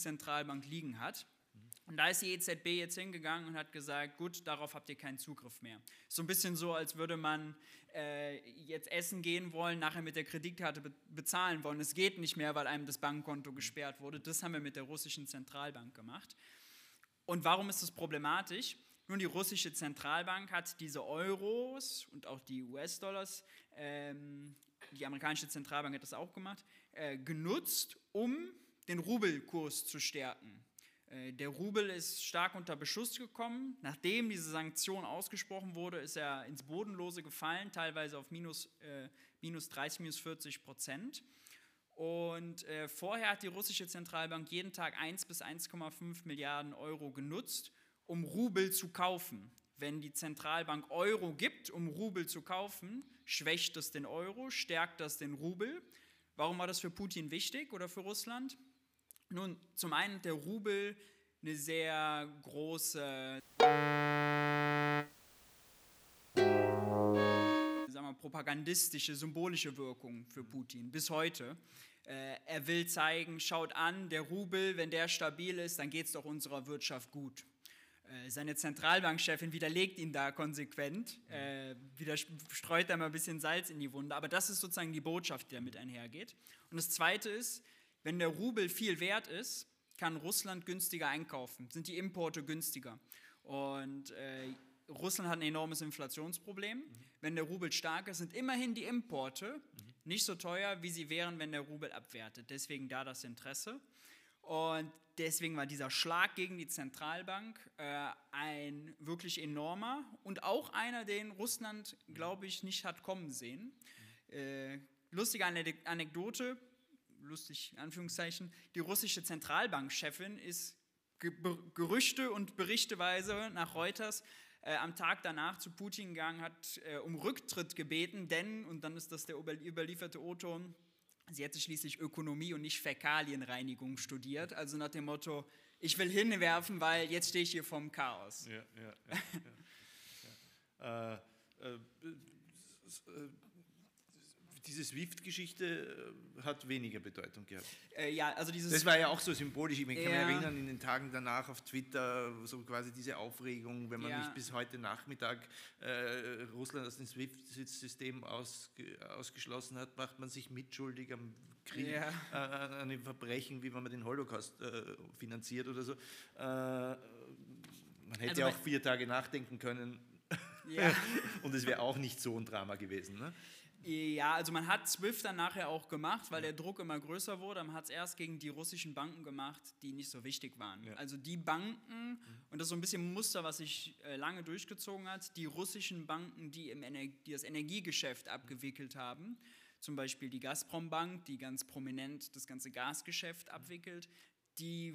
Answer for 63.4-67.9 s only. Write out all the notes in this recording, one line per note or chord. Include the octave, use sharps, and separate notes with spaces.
D3 A#4 F#5
G#2 F#4 G4 E5
D#4 C#5